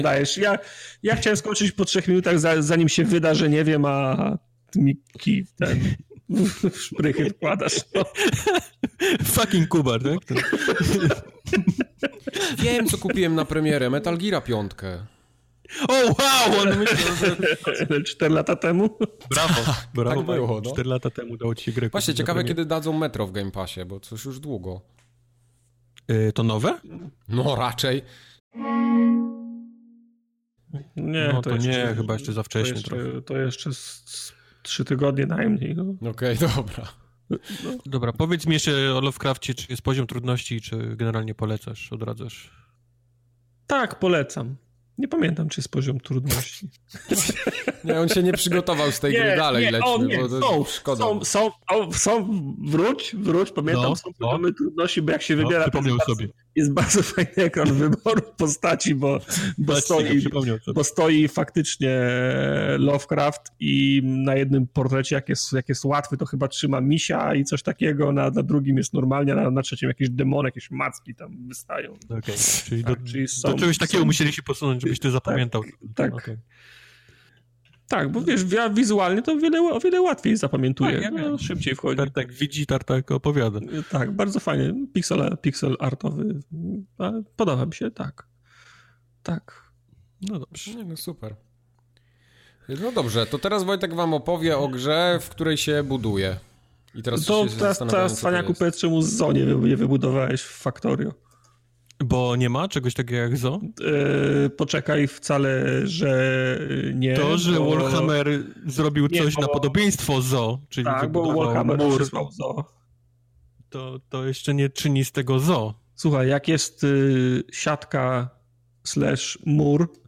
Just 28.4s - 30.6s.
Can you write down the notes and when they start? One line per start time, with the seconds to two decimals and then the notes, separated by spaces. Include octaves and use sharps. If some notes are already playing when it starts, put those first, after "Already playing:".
28.58 A#3 C#4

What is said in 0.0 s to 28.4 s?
zadajesz. Ja, ja chciałem skończyć po trzech minutach, za, zanim się wyda, że nie wiem, a mi kij ten w szprychy wkładasz. No. Fucking Kubar, tak? Wiem, co kupiłem na premierę. Metal Gear 5. o, wow! On myślał, że... Cztery lata temu. Brawo, brawo. Tak było, no. Cztery lata temu dało ci się grę. Właśnie, ciekawe, kiedy dadzą Metro w Game Passie, bo coś już długo. Y, To nowe? No raczej.